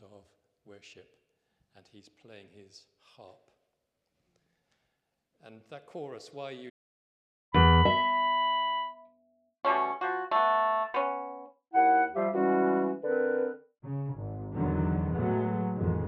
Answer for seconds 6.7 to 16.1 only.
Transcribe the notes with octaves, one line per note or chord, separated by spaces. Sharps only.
E2 B5
E5
B2 G3 A3 C#4
F3 F#4
A3 B3
B3 C#4
D#2 E4 F#5
F3 G3 G4 E5 F5
E3 G3 G#3 C#4 F#4
D3 C4 A#4 B4
C#3
G#1
E2 D3 D#3 F#3
A2 F#3 G#3 A3 B3
A1 F2 D#3 G#3